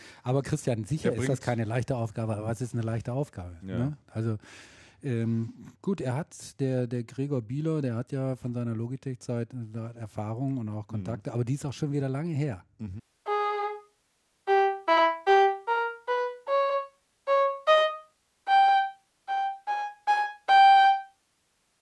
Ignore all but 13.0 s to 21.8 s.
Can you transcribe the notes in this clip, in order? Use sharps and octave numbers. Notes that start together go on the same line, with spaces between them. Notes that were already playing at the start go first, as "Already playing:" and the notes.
G#4
G4
E4
G4
A#4
B4
C#5
C#5
D#5
G5
G5
G#5
G#5
G5